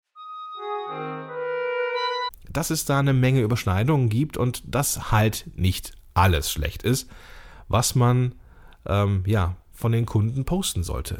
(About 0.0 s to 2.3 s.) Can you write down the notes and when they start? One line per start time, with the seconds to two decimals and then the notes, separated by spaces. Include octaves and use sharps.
0.16 D#6
0.57 F#4 G#4
0.88 D#3 C4
1.26 A#4 B4
1.93 B5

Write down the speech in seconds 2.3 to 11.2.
dass es da eine Menge Überschneidungen gibt und dass halt nicht alles schlecht ist, was man ähm, ja von den Kunden posten sollte.